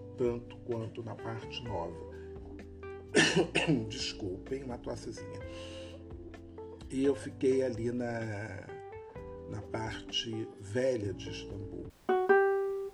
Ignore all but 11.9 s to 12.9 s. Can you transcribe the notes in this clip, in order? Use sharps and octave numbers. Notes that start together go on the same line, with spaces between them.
F#4
G4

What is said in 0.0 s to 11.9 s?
tanto quanto na parte nova. Desculpem, uma tossezinha. E eu fiquei ali na, na parte velha de Istambul